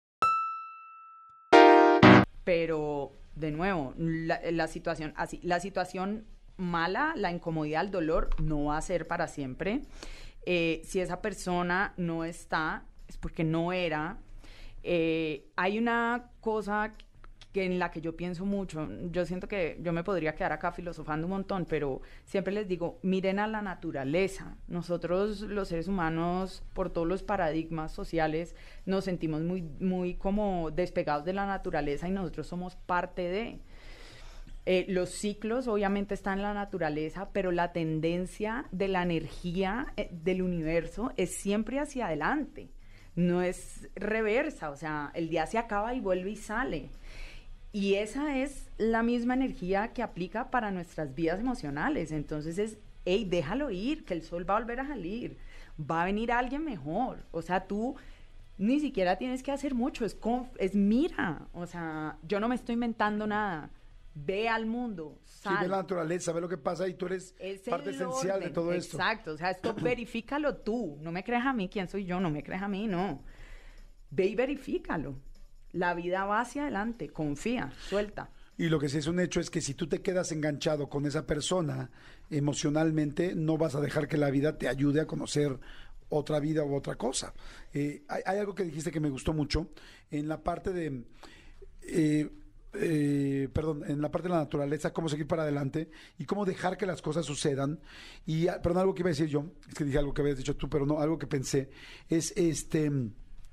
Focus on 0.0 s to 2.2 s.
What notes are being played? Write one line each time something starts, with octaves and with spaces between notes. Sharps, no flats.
E6
D#4 F4 G4 A#4
B1 G2 B2 G3 D#4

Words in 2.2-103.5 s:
pero de nuevo, la, situación así, la situación mala, la incomodidad, el dolor no va a ser para siempre. Eh, si esa persona no está, es porque no era. Eh, hay una cosa que en la que yo pienso mucho, yo siento que yo me podría quedar acá filosofando un montón, pero siempre les digo, miren a la naturaleza. Nosotros los seres humanos, por todos los paradigmas sociales, nos sentimos muy, muy como despegados de la naturaleza y nosotros somos parte de... Eh, los ciclos obviamente están en la naturaleza, pero la tendencia de la energía eh, del universo es siempre hacia adelante, no es reversa, o sea, el día se acaba y vuelve y sale. Y esa es la misma energía que aplica para nuestras vidas emocionales. Entonces es, hey, déjalo ir, que el sol va a volver a salir, va a venir alguien mejor. O sea, tú ni siquiera tienes que hacer mucho, es, es mira, o sea, yo no me estoy inventando nada. Ve al mundo, Sí, sal. ve la naturaleza, ve lo que pasa y tú eres Es parte esencial de orden, todo esto. Exacto, o sea, esto verifícalo tú, no me creas a mí, ¿quién soy yo? No me creas a mí, no. Ve y verifícalo. La vida va hacia adelante, confía, suelta. Y lo que sí es un hecho es que si tú te quedas enganchado con esa persona emocionalmente, no vas a dejar que la vida te ayude a conocer otra vida u otra cosa. Eh, hay, algo que dijiste que me gustó mucho en la parte de... eh, eh, perdón, en la parte de la naturaleza, cómo seguir para adelante y cómo dejar que las cosas sucedan. Y, ah, perdón, algo que iba a decir yo, es que dije algo que habías dicho tú, pero no, algo que pensé, es este